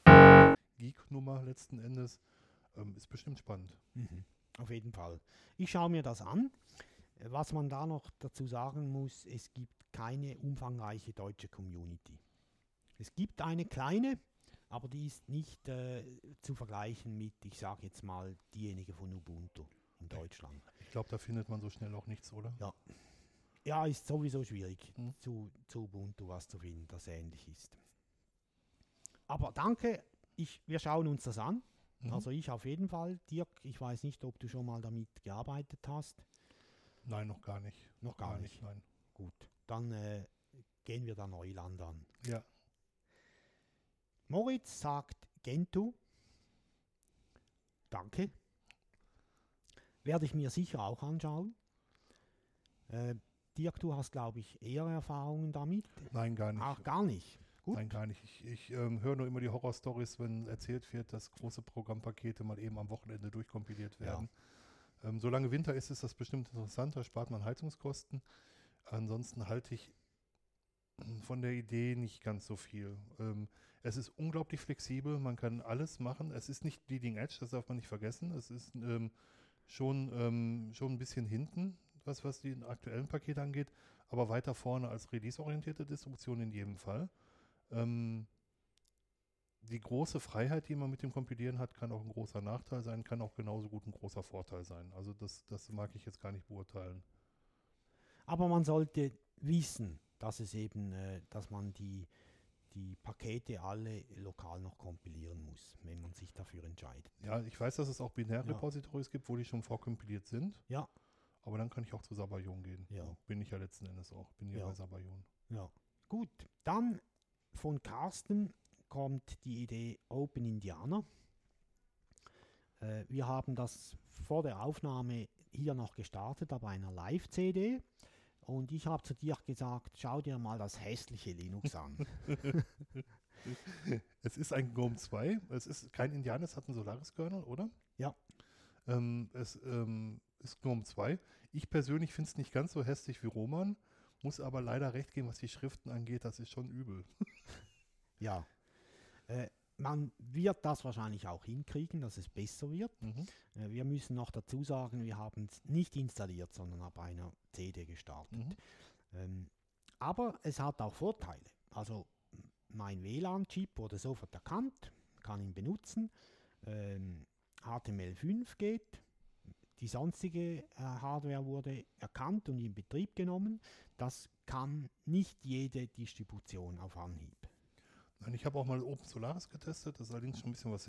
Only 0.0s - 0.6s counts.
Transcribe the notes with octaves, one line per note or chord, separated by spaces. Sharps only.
F#1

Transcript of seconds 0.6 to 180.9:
Geek-Nummer letzten Endes. Ähm, ist bestimmt spannend. Mhm. Auf jeden Fall. Ich schaue mir das an. Was man da noch dazu sagen muss, es gibt keine umfangreiche deutsche Community. Es gibt eine kleine, aber die ist nicht äh, zu vergleichen mit, ich sage jetzt mal, diejenige von Ubuntu in Deutschland. Ich glaube, da findet man so schnell auch nichts, oder? Ja. Ja, ist sowieso schwierig, Mhm. zu, zu Ubuntu was zu finden, das ähnlich ist. Aber danke, ich, wir schauen uns das an. Mhm. Also ich auf jeden Fall. Dirk, ich weiß nicht, ob du schon mal damit gearbeitet hast. Nein, noch gar nicht. Noch gar nicht. Nein. Gut, dann äh, gehen wir da Neuland an. Ja, Moritz sagt Gentoo. Danke. Werde ich mir sicher auch anschauen. Äh, Dirk, du hast, glaube ich, eher Erfahrungen damit. nein, gar nicht. Ach, gar nicht. Gut. Nein, gar nicht. Ich, ich ähm, höre nur immer die Horror-Stories, wenn erzählt wird, dass große Programmpakete mal eben am Wochenende durchkompiliert Ja. werden. Ähm, solange Winter ist, ist das bestimmt interessanter, spart man Heizungskosten. Ansonsten halte ich von der Idee nicht ganz so viel. Ähm, es ist unglaublich flexibel, man kann alles machen. Es ist nicht Leading Edge, das darf man nicht vergessen. Es ist ähm, schon, ähm, schon ein bisschen hinten, was, was die aktuellen Pakete angeht, aber weiter vorne als release-orientierte Distribution in jedem Fall. Ähm, die große Freiheit, die man mit dem Kompilieren hat, kann auch ein großer Nachteil sein, kann auch genauso gut ein großer Vorteil sein. Also das, das mag ich jetzt gar nicht beurteilen. Aber man sollte wissen, dass es eben, äh, dass man die, die Pakete alle lokal noch kompilieren muss, wenn man sich dafür entscheidet. Ja, ich weiß, dass es auch Ja. Binärrepositories gibt, wo die schon vorkompiliert sind, Ja, aber dann kann ich auch zu Sabayon gehen. Ja. Bin ich ja letzten Endes auch. Bin ja, Ja. bei Sabayon. ja. Gut, dann von Carsten kommt die Idee Open Indianer. Äh, wir haben das vor der Aufnahme hier noch gestartet, aber einer Live-CD. Und ich habe zu dir gesagt, schau dir mal das hässliche Linux an. Es ist ein GNOME 2. Es ist kein Indianer, es hat einen Solaris-Kernel, oder? Ja. Ähm, es ähm, ist GNOME 2. Ich persönlich finde es nicht ganz so hässlich wie Roman, muss aber leider recht geben, was die Schriften angeht, das ist schon übel. Ja. Äh, man wird das wahrscheinlich auch hinkriegen, dass es besser wird. Mhm. Äh, wir müssen noch dazu sagen, wir haben es nicht installiert, sondern ab einer CD gestartet. Mhm. Ähm, aber es hat auch Vorteile. Also mein WLAN-Chip wurde sofort erkannt, kann ihn benutzen. Ähm, HTML5 geht. Die sonstige äh, Hardware wurde erkannt und in Betrieb genommen. Das kann nicht jede Distribution auf Anhieb. Nein, ich habe auch mal Open Solaris getestet, das ist allerdings schon ein bisschen was